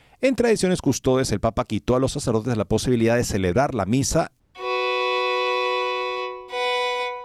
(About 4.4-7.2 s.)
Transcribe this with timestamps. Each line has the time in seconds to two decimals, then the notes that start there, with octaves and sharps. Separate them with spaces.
4.58 F#4 B4
6.50 B4 F#5